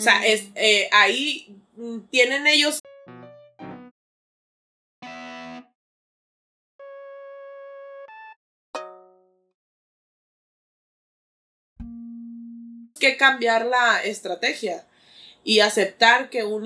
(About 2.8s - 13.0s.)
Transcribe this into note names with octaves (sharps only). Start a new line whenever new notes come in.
C#5
B2 F3
D5
A#1 D3 F#3 C4 D#4 G5
B3
B3 E5
C#5
A5
F#3 D#5
A#3